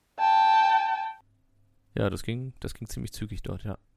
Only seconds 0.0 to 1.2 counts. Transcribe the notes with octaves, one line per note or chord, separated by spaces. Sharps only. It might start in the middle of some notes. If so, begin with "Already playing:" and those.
G5 A5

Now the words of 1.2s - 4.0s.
Ja, das ging, das ging ziemlich zügig dort, ja.